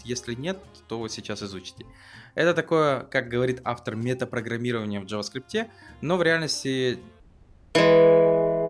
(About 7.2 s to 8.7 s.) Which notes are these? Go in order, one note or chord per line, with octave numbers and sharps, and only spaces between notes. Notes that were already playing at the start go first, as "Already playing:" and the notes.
E3 G#3